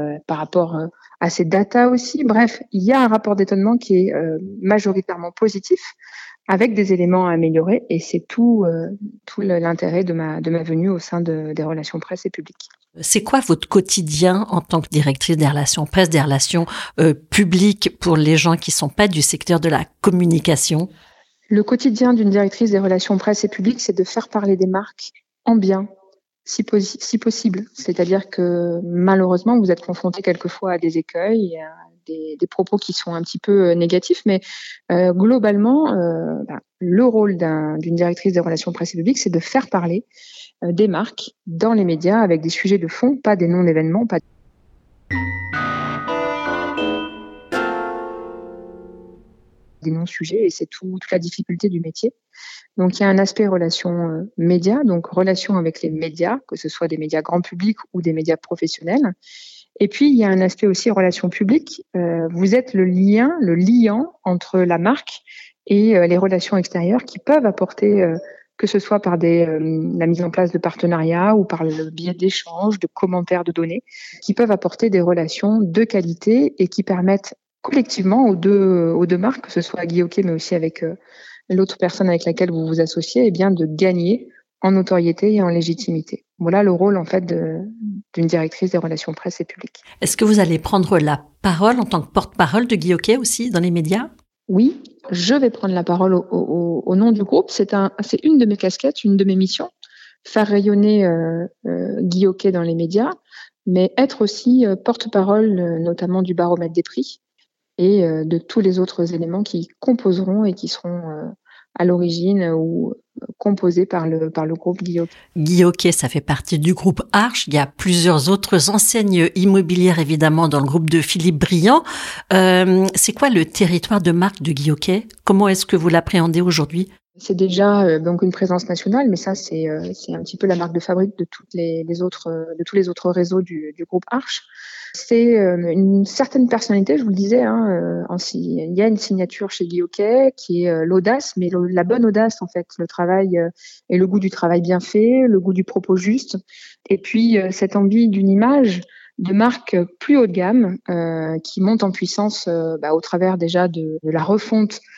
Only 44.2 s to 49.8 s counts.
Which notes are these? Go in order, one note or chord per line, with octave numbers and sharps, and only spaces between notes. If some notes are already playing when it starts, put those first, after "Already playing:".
F#2 C4 A#5 A#6 B6
A#2 D3 D#6 F#6
E3 D4 B5
F2 C6 C#6 F#6
E2 A3 D#4 E7 G7
F#3 A3 A#3 C4 F4